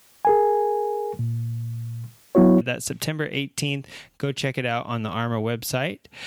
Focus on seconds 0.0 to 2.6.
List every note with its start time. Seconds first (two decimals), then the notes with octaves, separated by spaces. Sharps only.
0.25 G#4 A#4 G#5
1.19 A#2
2.35 F#3 B3 E4 F#4 C#5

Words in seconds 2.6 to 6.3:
That's September 18th. Go check it out on the AHRMA website.